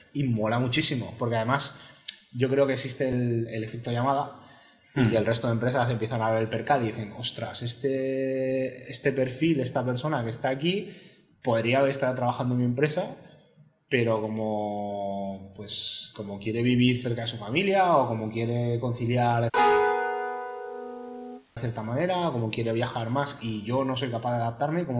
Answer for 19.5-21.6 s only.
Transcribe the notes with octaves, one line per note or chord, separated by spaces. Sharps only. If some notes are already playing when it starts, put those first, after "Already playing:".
B3 G#4 A#4 B4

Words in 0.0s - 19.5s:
Y mola muchísimo, porque además yo creo que existe el, el efecto llamada y Hmm. el resto de empresas empiezan a ver el percal y dicen, ostras, este, este perfil, esta persona que está aquí, podría estar trabajando en mi empresa, pero como, pues, como quiere vivir cerca de su familia o como quiere conciliar de